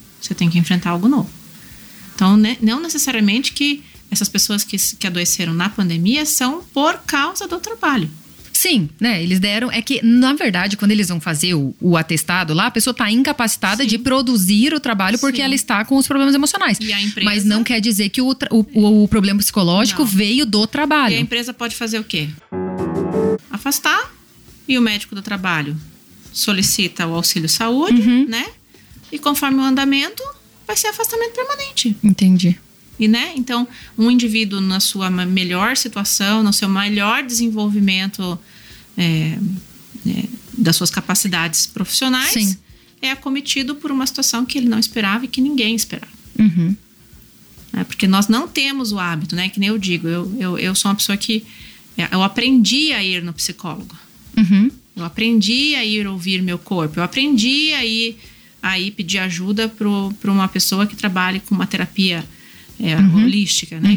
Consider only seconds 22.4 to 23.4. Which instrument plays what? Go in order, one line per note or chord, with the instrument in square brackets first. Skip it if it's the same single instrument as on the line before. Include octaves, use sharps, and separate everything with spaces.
[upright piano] F#2 F#3
F#3
[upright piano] E2 E3 [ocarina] F#4
[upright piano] F#2 F#3 [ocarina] G4
[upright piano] F#3
[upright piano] G2 G3 [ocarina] A4